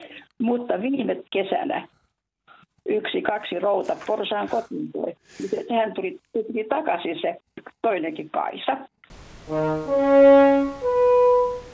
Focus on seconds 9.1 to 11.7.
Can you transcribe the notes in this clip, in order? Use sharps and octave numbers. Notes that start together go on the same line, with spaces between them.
D#3
C#4
B4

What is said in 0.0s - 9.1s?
Mutta viime kesänä yksi, kaksi routa porsaan kotiin tuli. Sehän tuli, tuli takaisin se toinenkin kaisa.